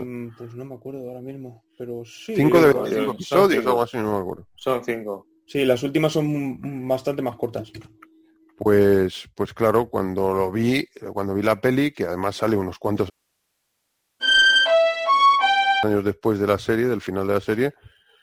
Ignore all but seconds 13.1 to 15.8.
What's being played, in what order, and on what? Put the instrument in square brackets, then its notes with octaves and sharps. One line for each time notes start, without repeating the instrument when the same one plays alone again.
[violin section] G6
E5
C#6
G5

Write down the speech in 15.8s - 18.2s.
años después de la serie, del final de la serie,